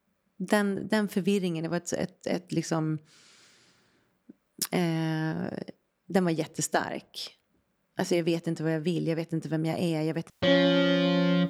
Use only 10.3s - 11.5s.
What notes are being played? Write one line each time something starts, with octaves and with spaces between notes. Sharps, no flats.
F3 C#4 C#5